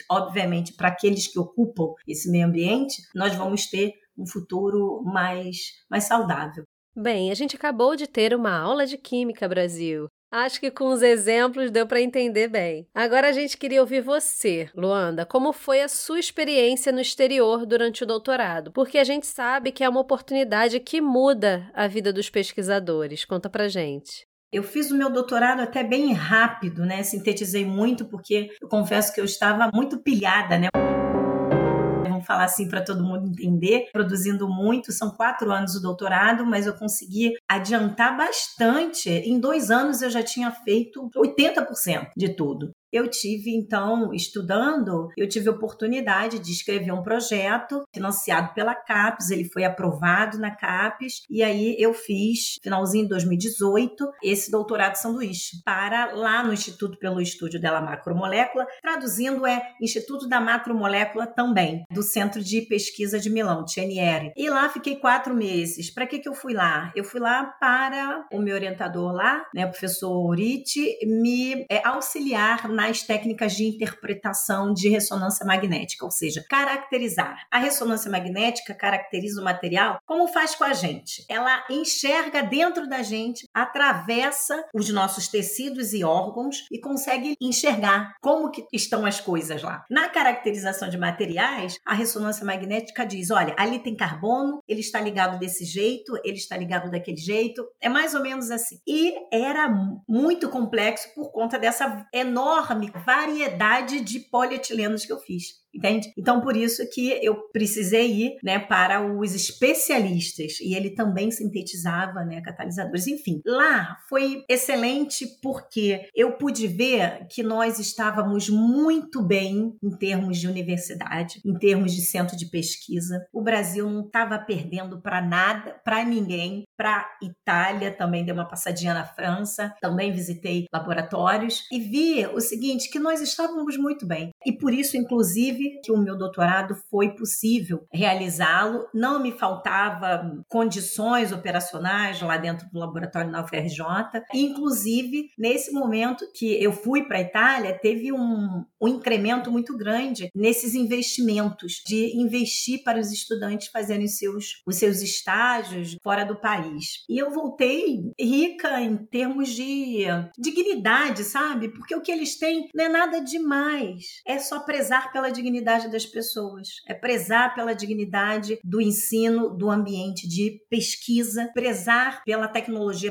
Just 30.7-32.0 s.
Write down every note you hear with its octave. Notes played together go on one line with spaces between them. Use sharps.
C#2 C#3 G3 C4 C#5
C#2 C#3 G3 C4
C#2 C#3 E3 G3 C5
A#4
G#4